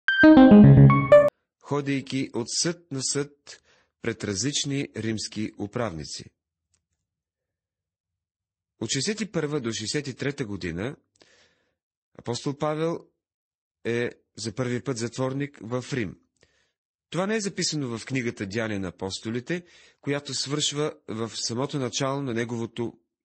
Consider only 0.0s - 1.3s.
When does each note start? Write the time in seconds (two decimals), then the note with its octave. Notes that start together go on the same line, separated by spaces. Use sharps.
0.08 G6
0.23 D#4
0.37 C4
0.51 G#3
0.64 C#3
0.77 C#3
0.90 C#6
1.12 D5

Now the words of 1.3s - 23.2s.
ходейки от съд на съд пред различни римски управници. От 61 до 63 година апостол Павел е за първи път затворник в Рим. Това не е записано в книгата Дяне на апостолите, която свършва в самото начало на неговото